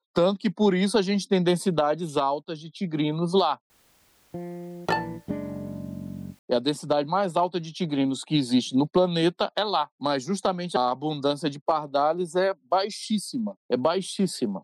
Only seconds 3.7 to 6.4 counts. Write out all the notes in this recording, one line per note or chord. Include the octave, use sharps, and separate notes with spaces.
F3
A#1 E3 A#4 D5 A5
F#1 G#3 D4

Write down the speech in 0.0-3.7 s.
Tanto que por isso a gente tem densidades altas de tigrinos lá.